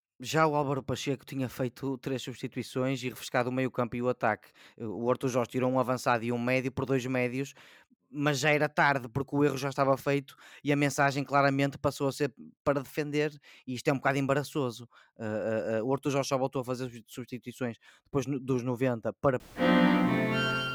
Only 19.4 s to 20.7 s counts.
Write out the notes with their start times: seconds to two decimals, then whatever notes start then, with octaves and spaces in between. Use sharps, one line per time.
19.57 F3 F#3 B3 C4 D4 D#4
20.03 C3 A3
20.32 F6 G6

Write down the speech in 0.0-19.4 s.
Já o Álvaro Pacheco tinha feito três substituições e refrescado o meio-campo e o ataque. O Arthur Jorge tirou um avançado e um médio por dois médios, mas já era tarde porque o erro já estava feito e a mensagem claramente passou a ser para defender e isto é um bocado embaraçoso. Uh, uh, uh, o Arthur Jorge só voltou a fazer substituições depois dos 90 para